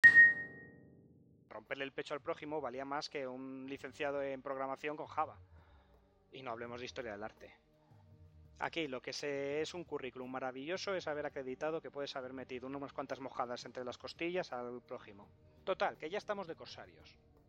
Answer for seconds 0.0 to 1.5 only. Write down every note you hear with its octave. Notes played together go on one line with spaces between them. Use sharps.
A#6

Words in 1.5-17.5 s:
romperle el pecho al prójimo valía más que un licenciado en programación con Java. Y no hablemos de historia del arte. Aquí lo que es un currículum maravilloso es haber acreditado que puedes haber metido unas cuantas mojadas entre las costillas al prójimo. Total, que ya estamos de corsarios.